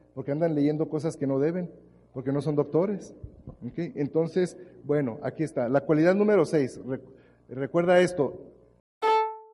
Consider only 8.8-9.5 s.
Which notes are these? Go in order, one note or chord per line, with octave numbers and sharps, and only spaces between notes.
A4